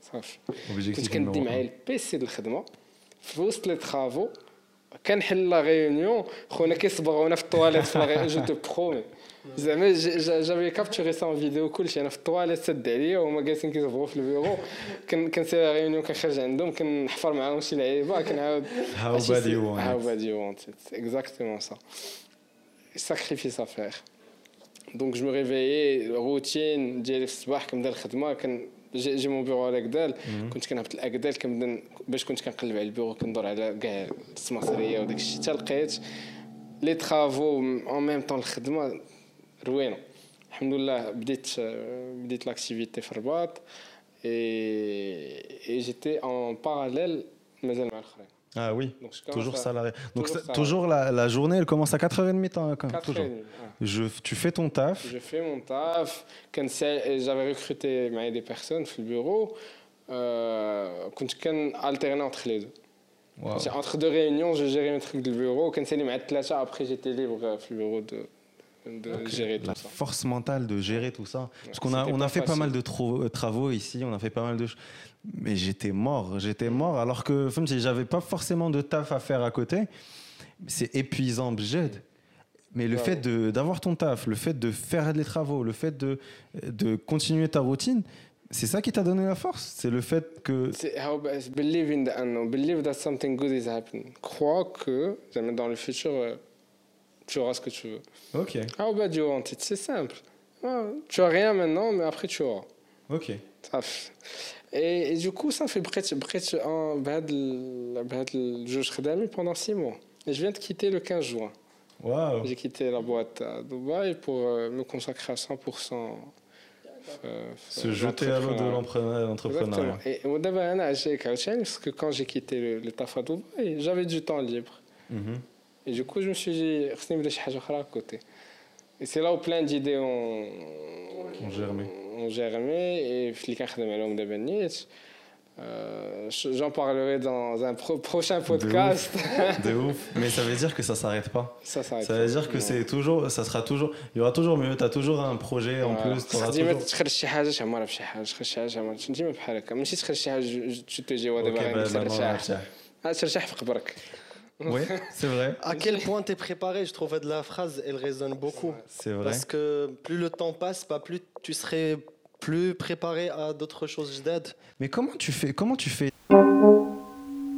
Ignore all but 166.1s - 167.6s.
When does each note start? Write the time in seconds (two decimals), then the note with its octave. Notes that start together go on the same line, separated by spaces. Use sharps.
166.31 G3 C#4
166.61 G#3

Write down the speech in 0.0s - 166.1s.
صافي كنت كندي معايا. البيسي ديال الخدمه في وسط لي ترافو كنحل لا ريونيون خونا كيصبغونا في الطواليت في لا جو تو برومي زعما جافي كابتوري سا فيديو كلشي أنا في الطواليت سد عليا وهما جالسين كيصبغوا في البيرو كن كنسير لا ريونيون كنخرج عندهم كنحفر معاهم شي لعيبه كنعاود want How it. bad you want it. C'est exactement ça. Sacrifice à faire. Donc je me réveillais, routine, ديالي في الصباح كنبدا الخدمه كان جي جي مون بيرو على كدال كنت كنهبط الاكدال كنبدا باش كنت كنقلب على البيرو كندور على كاع السماطريه وداك الشيء. حتى لقيت لي ترافو اون ميم طون الخدمة روينة. الحمد لله بديت بديت لاكتيفيتي في الرباط. اي جيتي اون باراليل مازال مع الأخرين. Ah oui, toujours salarié. Donc toujours, la, journée, elle commence à 4h30 hein, quand même. toujours. Je, tu fais ton taf. Je fais mon taf. J'avais recruté des personnes dans le bureau, euh, quand je alternais entre les deux. Wow. Entre deux réunions, je gérais un truc du bureau. Quand c'était les après j'étais libre euh, dans le bureau de de gérer tout La ça. force mentale de gérer tout ça. Parce qu'on a, on a fait pas mal de euh, travaux ici, on a fait pas mal de choses. Mais j'étais mort, j'étais mort. Alors que j'avais pas forcément de taf à faire à côté. C'est épuisant, j'aide. Mais le Ouais. fait de- d'avoir ton taf, le fait de faire les travaux, le fait de, de continuer ta routine, c'est ça qui t'a donné la force. C'est le fait que. C'est believe in the unknown. Believe that something good is happening. Crois que dans le futur, euh, tu auras ce que tu veux. Ok. Ah, How bad you want it C'est simple. Ah, tu as rien maintenant, mais après tu auras. Ok. Et, du coup, ça fait près de un bad je serai pendant 6 mois. Et je viens de quitter le 15 juin. Wow. J'ai quitté la boîte à Dubaï pour euh, me consacrer à 100%. Euh, Se jeter à l'eau de l'entrepreneuriat. Et d'abord, j'ai parce que quand j'ai quitté le, le taf à Dubaï, j'avais du temps libre. Mhm. Et du coup, je me suis dit, je vais faire quelque chose à côté. Et c'est là où plein d'idées ont, ont germé. Ont germé et les cartes de Malom de Benitch. Euh, J'en parlerai dans un pro prochain podcast. De ouf. de ouf. Mais ça veut dire que ça s'arrête pas. Ça s'arrête. Ça veut dire que c'est toujours, ça sera toujours, il y aura toujours mieux. T'as toujours un projet en plus. Tu te dis, oui, c'est vrai. à quel point tu es préparé Je trouve que la phrase, elle résonne beaucoup. C'est vrai. Parce que plus le temps passe, pas plus tu serais plus préparé à d'autres choses d'aide. Mais comment tu fais Comment tu fais?